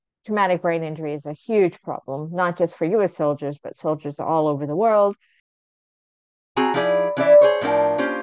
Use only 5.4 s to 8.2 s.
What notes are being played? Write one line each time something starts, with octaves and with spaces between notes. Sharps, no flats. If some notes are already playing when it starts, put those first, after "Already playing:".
C4 F#4 G#4 G#5 A#5
F3 D#4 E4 G#4 D5
E3 C#4 F4 G4 D5 E5
G#4 C5 C#5
A2 F3 D4 A#4 G5
A#3 C#4 F4 G4 C5